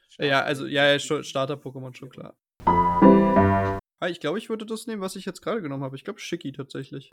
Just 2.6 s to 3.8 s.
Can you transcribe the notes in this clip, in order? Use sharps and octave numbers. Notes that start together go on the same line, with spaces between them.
F2 B5
E3 G3 C4
G2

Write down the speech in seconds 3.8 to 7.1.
Ah, ich glaube, ich würde das nehmen, was ich jetzt grade genommen habe. Ich glaube, Shiggy tatsächlich.